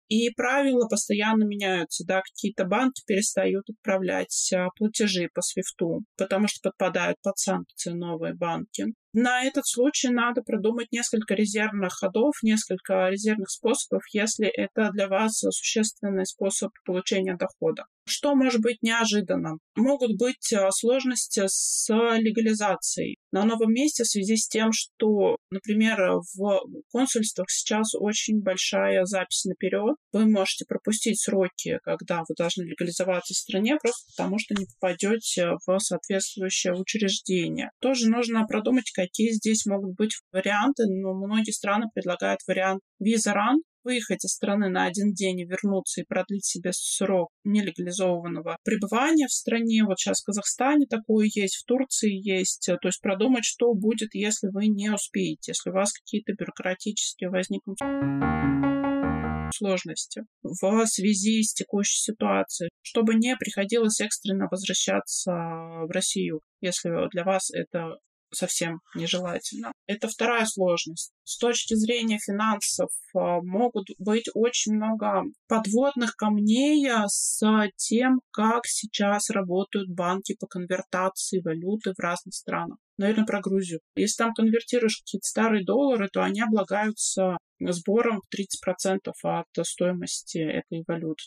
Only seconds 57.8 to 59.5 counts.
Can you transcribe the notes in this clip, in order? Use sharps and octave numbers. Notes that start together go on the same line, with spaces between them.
C#4
C#3
D#2
C#3
C#4
C#4
D#2
D#2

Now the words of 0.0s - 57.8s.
И правила постоянно меняются. Да, какие-то банки перестают отправлять э, платежи по свифту, потому что подпадают под санкции новые банки. На этот случай надо продумать несколько резервных ходов, несколько резервных способов, если это для вас существенный способ получения дохода. Что может быть неожиданным? Могут быть э, сложности с легализацией на новом месте в связи с тем, что, например, в консульствах сейчас очень большая запись наперед. Вы можете пропустить сроки, когда вы должны легализоваться в стране, просто потому что не попадете в соответствующее учреждение. Тоже нужно продумать, какие здесь могут быть варианты, но многие страны предлагают вариант виза ран, выехать из страны на один день и вернуться и продлить себе срок нелегализованного пребывания в стране. Вот сейчас в Казахстане такое есть, в Турции есть. То есть продумать, что будет, если вы не успеете, если у вас какие-то бюрократические возникнут